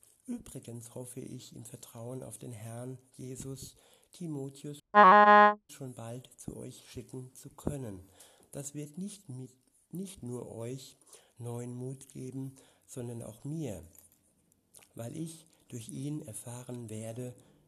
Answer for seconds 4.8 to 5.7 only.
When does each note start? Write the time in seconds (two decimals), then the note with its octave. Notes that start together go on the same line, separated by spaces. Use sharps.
4.95 G#3
5.03 F#3
5.12 G#3
5.25 G#3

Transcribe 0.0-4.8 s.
Übrigens hoffe ich im Vertrauen auf den Herrn Jesus Timotheus